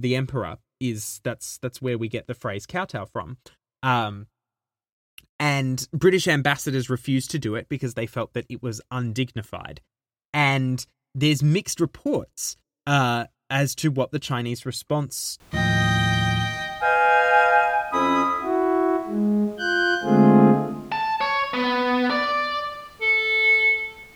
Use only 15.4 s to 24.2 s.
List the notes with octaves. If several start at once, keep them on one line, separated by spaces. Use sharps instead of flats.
D#2 A2 F3 D#5 G5
B4 D#5 F5 G5 G#5
F2 C#4 E4 B5 D#6
E4 F#4
G#3
F4 F#6 G6
D3 G#3 A3 C4 F4 G#4
A5
C#5
B3
D5
A4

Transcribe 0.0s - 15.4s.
the emperor is that's that's where we get the phrase kowtow from. Um, and British ambassadors refused to do it because they felt that it was undignified. And there's mixed reports uh, as to what the Chinese response